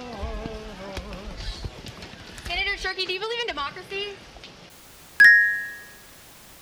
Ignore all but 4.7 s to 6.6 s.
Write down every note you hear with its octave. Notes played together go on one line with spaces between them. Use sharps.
G#6 A#6